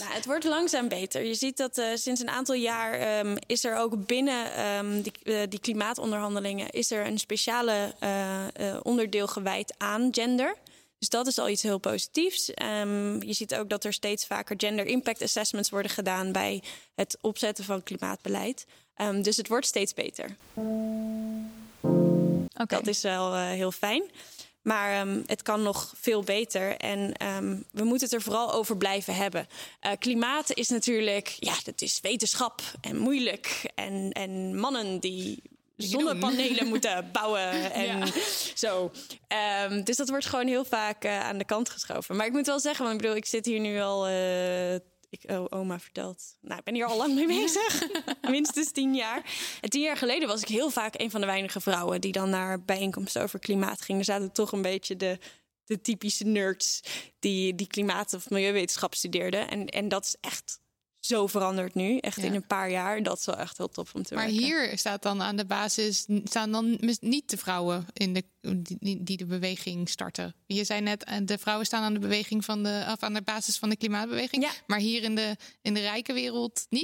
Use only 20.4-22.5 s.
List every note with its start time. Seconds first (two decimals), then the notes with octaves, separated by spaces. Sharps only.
20.57 A3
21.84 D3 F3 A3 C4 D#4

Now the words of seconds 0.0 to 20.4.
Nou, het wordt langzaam beter. Je ziet dat uh, sinds een aantal jaar um, is er ook binnen um, die, uh, die, klimaatonderhandelingen... is er een speciale uh, onderdeel gewijd aan gender... Dus dat is al iets heel positiefs. Um, je ziet ook dat er steeds vaker gender impact assessments worden gedaan bij het opzetten van klimaatbeleid. Um, dus het wordt steeds beter.